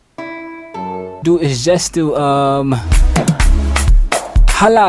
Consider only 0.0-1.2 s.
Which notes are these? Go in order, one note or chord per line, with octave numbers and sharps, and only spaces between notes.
E4
F#2 A4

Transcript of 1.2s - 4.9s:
do is just to um, holla